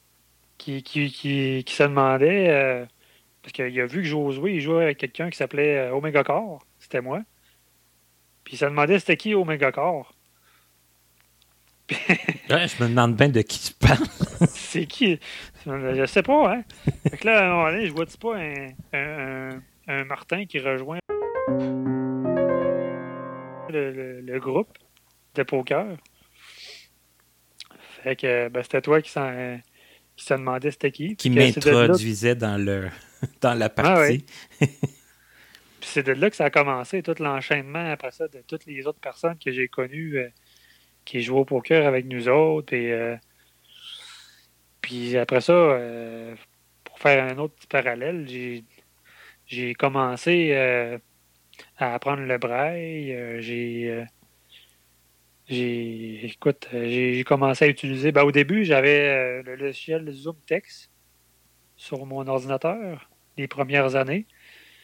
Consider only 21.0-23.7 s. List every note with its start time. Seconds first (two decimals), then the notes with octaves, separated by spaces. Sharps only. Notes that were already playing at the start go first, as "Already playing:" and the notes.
21.09 G#4
21.22 A#4
21.35 C5
21.47 C3 C#5
21.86 C3
22.24 F3 D#5
22.37 C#5
22.49 C5
22.62 C#5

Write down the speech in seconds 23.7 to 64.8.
le, le, groupe de poker? Fait que ben, c'était toi qui s'en qui se demandait c'était qui. Qui m'introduisait dans, le, dans la ah c'est de là que ça a commencé, tout l'enchaînement après ça de toutes les autres personnes que j'ai connues euh, qui jouaient au poker avec nous autres. Et, euh, puis après ça, euh, pour faire un autre petit parallèle, j'ai commencé à apprendre le braille. j'ai j'ai écoute, j'ai commencé à utiliser. Ben, au début, j'avais le logiciel Zoom Text sur mon ordinateur les premières années.